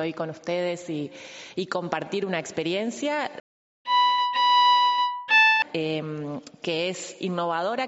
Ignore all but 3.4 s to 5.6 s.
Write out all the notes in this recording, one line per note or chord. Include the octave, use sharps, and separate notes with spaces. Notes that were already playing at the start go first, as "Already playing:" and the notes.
B5
B5
A5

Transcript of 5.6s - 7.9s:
em, que es innovadora,